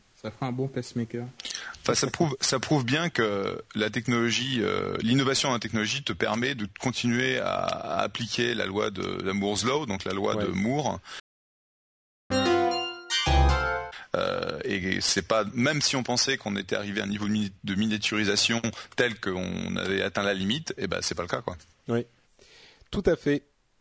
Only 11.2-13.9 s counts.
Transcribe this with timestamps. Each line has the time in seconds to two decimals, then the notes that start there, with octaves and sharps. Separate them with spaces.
12.30 G2 C4 F6 A#6
12.45 B3 F4 B4
12.71 F6
13.10 A#5 C6 D6 F#6 G6 A6
13.26 C#2 C3 E3 G5 G#5 D#6
13.49 A4 C5 F5 F#5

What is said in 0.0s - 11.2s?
Ça fera un bon pacemaker. Enfin, ça prouve, ça prouve bien que la technologie, euh, l'innovation en technologie te permet de continuer à, appliquer la loi de la Moore's law, donc la loi de Moore.